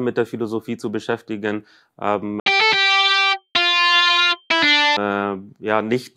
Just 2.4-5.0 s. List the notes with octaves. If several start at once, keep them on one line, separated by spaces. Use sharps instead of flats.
G4
A4
G4
F4
E4
D4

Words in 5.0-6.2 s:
äh, ja nicht